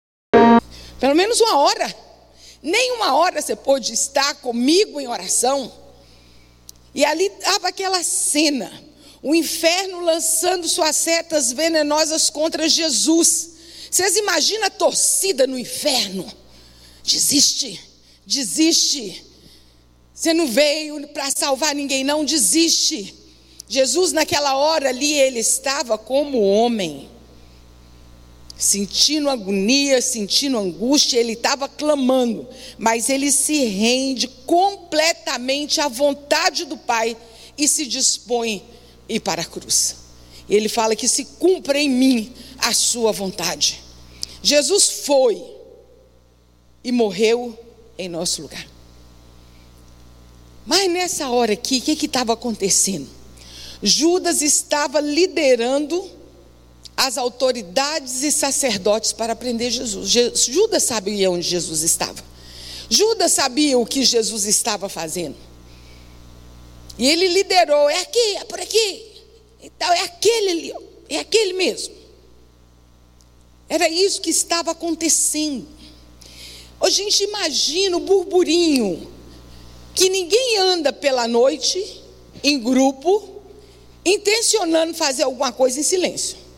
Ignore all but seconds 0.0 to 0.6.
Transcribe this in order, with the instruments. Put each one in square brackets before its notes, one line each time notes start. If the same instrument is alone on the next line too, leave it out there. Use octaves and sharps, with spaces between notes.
[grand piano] A#3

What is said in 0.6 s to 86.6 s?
Pelo menos uma hora. Nem uma hora você pôde estar comigo em oração. E ali estava aquela cena. O inferno lançando suas setas venenosas contra Jesus. Vocês imaginam a torcida no inferno? Desiste, desiste. Você não veio para salvar ninguém, não, desiste. Jesus, naquela hora ali, ele estava como homem, sentindo agonia, sentindo angústia, ele estava clamando, mas ele se rende completamente à vontade do Pai e se dispõe a ir para a cruz. Ele fala que se cumpra em mim a sua vontade. Jesus foi e morreu em nosso lugar. Mas nessa hora aqui, o que estava acontecendo? Judas estava liderando as autoridades e sacerdotes para prender Jesus. Judas sabia onde Jesus estava. Judas sabia o que Jesus estava fazendo. E ele liderou, é aqui, é por aqui. Então, é aquele ali, é aquele mesmo. Era isso que estava acontecendo. A gente imagina o burburinho que ninguém anda pela noite em grupo intencionando fazer alguma coisa em silêncio.